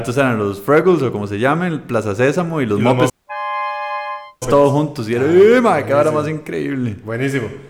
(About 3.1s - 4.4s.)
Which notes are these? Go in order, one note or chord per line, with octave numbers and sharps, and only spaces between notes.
D5 G#5 C6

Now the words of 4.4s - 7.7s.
Muppets. todos juntos. Y era, ¡eh, qué vara más increíble! buenísimo.